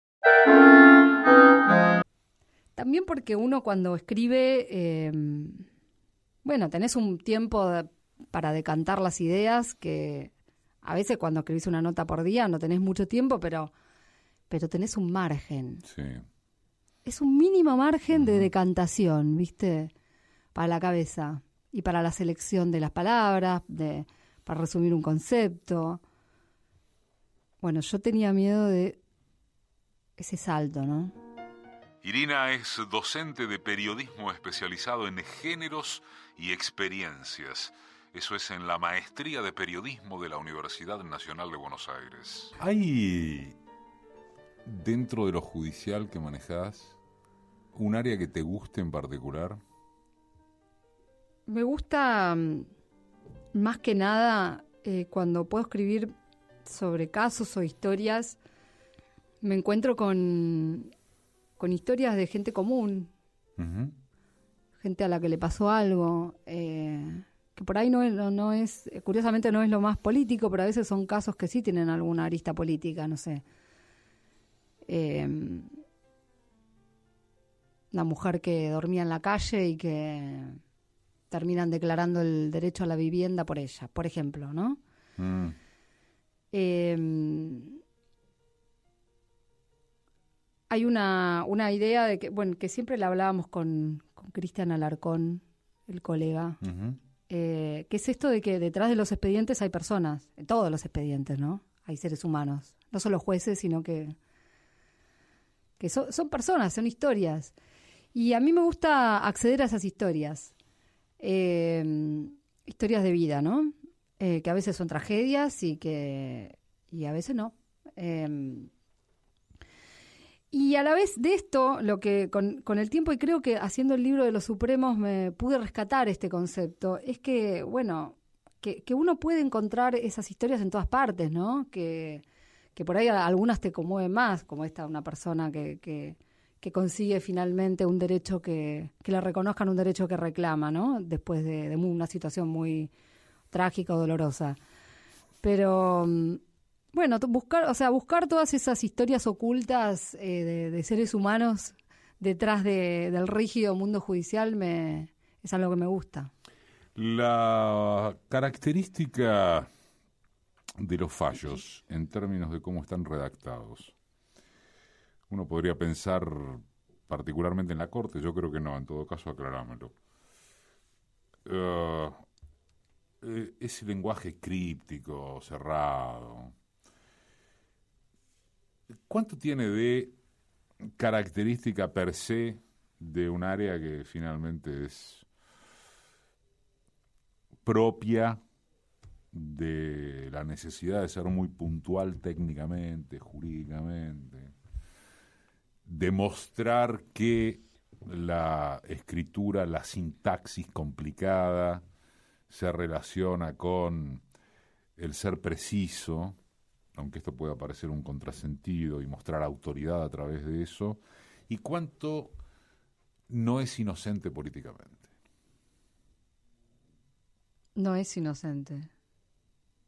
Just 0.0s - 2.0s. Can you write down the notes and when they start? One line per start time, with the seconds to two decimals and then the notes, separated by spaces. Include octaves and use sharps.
0.23 A#4 D5 E5 F#5 G5
0.46 A3 C4 C#4 F4
1.25 E3 C4 C#4 D#4
1.68 F3 G#3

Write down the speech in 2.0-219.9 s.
También porque uno cuando escribe, eh, bueno, tenés un tiempo de- para decantar las ideas que a veces cuando escribís una nota por día no tenés mucho tiempo, pero, pero tenés un margen. Sí. Es un mínimo margen de decantación, ¿viste? Para la cabeza y para la selección de las palabras, de, para resumir un concepto. Bueno, yo tenía miedo de ese salto, ¿no? Irina es docente de periodismo especializado en géneros y experiencias. Eso es en la Maestría de Periodismo de la Universidad Nacional de Buenos Aires. ¿Hay dentro de lo judicial que manejas un área que te guste en particular? Me gusta mm, más que nada eh, cuando puedo escribir sobre casos o historias, me encuentro con, con historias de gente común, gente a la que le pasó algo, eh, que por ahí no es, no, no es, eh, curiosamente no es lo más político, pero a veces son casos que sí tienen alguna arista política, no sé. Eh, una mujer que dormía en la calle y que terminan declarando el derecho a la vivienda por ella, por ejemplo, ¿no? Mm. Eh, hay una, una idea de que, bueno, que siempre la hablábamos con Cristian Alarcón, el colega, eh, que es esto de que detrás de los expedientes hay personas, en todos los expedientes, ¿no? Hay seres humanos, no solo jueces, sino que, que son personas, son historias. Y a mí me gusta acceder a esas historias, eh, historias de vida, ¿no? Eh, que a veces son tragedias y que y a veces no. Eh, y a la vez de esto, lo que con, el tiempo, y creo que haciendo el libro de los Supremos me pude rescatar este concepto, es que, bueno, que, que uno puede encontrar esas historias en todas partes, ¿no? Que, que por ahí algunas te conmueven más, como esta, una persona que, que, que consigue finalmente un derecho que, que le reconozcan un derecho que reclama, ¿no? Después de, de una situación muy trágica o dolorosa. Pero mm, bueno, buscar, o sea, buscar todas esas historias ocultas eh, de, seres humanos detrás del rígido mundo judicial me, es algo que me gusta. La característica de los fallos en términos de cómo están redactados. Uno podría pensar particularmente en la Corte, yo creo que no, en todo caso aclarámelo. Uh, ese lenguaje críptico, cerrado, ¿Cuánto tiene de característica per se de un área que finalmente es propia de la necesidad de ser muy puntual técnicamente, jurídicamente, demostrar que la escritura, la sintaxis complicada, se relaciona con el ser preciso, aunque esto pueda parecer un contrasentido y mostrar autoridad a través de eso, y cuánto no es inocente políticamente. No es inocente.